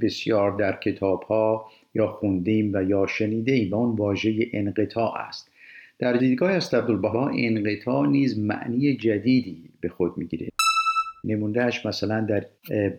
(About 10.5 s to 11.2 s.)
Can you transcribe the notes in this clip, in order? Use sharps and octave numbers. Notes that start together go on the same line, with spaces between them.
E6